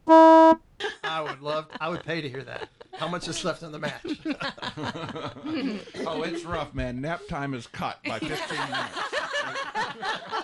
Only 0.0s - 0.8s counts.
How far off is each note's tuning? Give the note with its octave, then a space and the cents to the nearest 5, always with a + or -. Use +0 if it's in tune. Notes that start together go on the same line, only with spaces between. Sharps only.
E4 -35